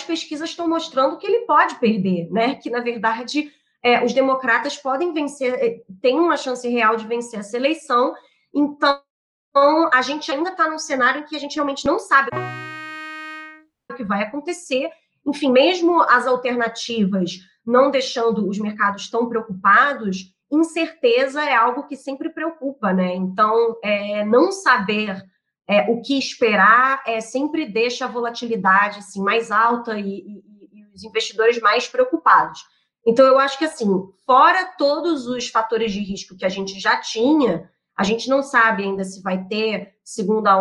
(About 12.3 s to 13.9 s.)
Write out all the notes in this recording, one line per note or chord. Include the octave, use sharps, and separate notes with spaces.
B2 D#4 F#4